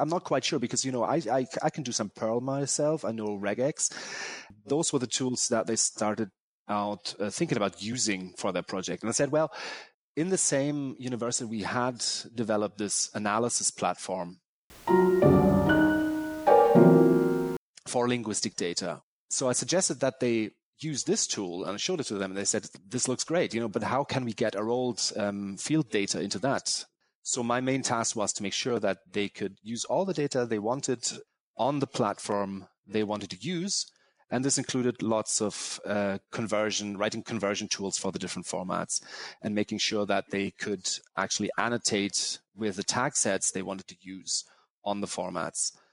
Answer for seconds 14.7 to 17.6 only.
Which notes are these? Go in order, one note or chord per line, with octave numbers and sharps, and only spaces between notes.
F#3 F4 A#5
D#1 C2 F#2 D3 G#4 D5
D#4 F#6
A#4 B4 C#5 D5 G5 G#5
E3 F#3 A#3 C4 E4 F4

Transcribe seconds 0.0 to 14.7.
I'm not quite sure because, you know, I, I, I can do some Perl myself. I know regex. Those were the tools that they started out uh, thinking about using for their project. And I said, well, in the same university, we had developed this analysis platform